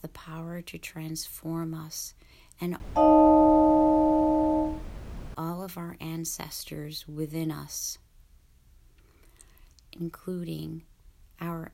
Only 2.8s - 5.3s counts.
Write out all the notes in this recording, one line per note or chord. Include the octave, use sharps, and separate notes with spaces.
D#4 C#5 D#5 F5 A5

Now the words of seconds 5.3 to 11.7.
all of our ancestors within us, including our